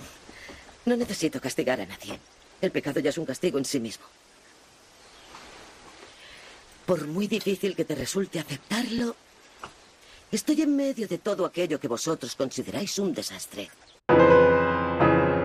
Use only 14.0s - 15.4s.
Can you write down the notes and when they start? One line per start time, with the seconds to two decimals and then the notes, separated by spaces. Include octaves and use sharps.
14.09 F2 C#3 E3 B4
14.19 C5
14.30 B4
15.00 F2 C#3 E3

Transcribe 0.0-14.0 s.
No necesito castigar a nadie. El pecado ya es un castigo en sí mismo. Por muy difícil que te resulte aceptarlo, estoy en medio de todo aquello que vosotros consideráis un desastre,